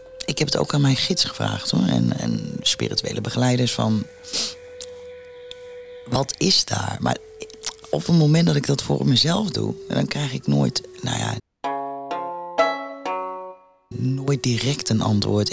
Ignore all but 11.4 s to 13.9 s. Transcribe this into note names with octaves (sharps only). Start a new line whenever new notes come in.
C#3
F3
C#4 E5
F#3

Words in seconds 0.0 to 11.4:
Ik heb het ook aan mijn gids gevraagd hoor. En, en spirituele begeleiders van... Wat is daar? Maar op het moment dat ik dat voor mezelf doe, dan krijg ik nooit, nou ja,